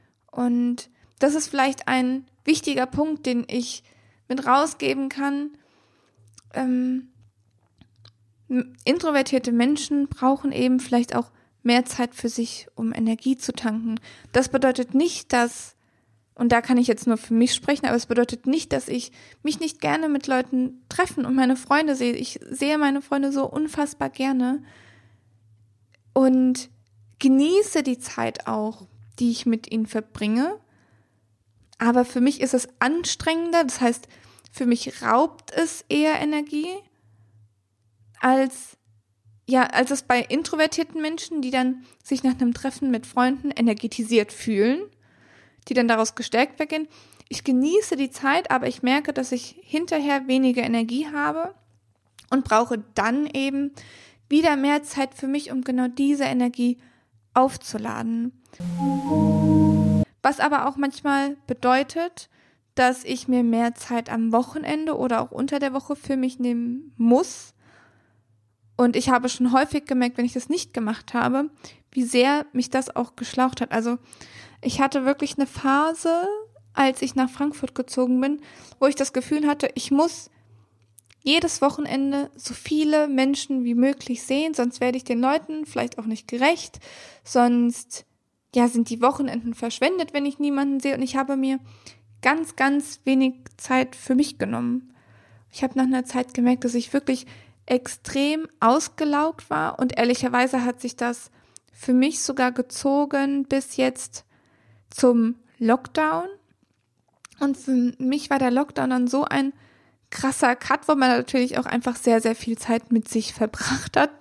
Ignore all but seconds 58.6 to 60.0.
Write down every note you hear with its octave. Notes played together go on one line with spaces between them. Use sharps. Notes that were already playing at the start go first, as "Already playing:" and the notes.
Already playing: F3
C#4
G2 D#3 G#3 D#4
D#4